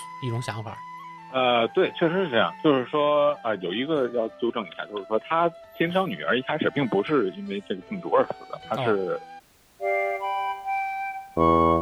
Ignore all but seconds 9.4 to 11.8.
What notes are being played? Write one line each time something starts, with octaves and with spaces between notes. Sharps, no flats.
G4 D5 F5
G5 B5
G5
E2 B5 C#6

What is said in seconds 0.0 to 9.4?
一种想法。呃，对，确实是这样。就是说，呃，有一个要纠正一下，就是说，他亲生女儿一开始并不是因为这个病毒而死的，她是，